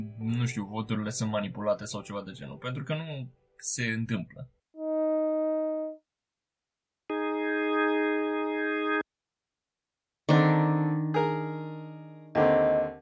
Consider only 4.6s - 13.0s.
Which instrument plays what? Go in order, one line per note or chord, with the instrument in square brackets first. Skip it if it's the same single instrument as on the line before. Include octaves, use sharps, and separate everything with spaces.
[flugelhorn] D#4
[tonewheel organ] D#4 G#4
[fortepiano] D3 C4 D5 [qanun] D#3 D4
[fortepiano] G#4 A#4
[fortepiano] D#2 D3 C4 [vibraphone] D#5